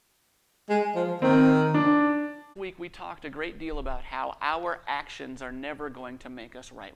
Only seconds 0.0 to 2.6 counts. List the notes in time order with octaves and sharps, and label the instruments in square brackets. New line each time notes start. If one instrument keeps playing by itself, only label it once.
[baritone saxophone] G#3
F3
[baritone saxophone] D#3 [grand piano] C4
[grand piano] D4